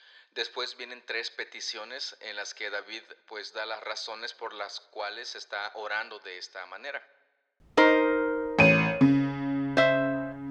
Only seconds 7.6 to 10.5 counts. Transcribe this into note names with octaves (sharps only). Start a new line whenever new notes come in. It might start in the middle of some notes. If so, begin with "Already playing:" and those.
D#4 A#4 C5
A1 D#7
C#3
C5 E5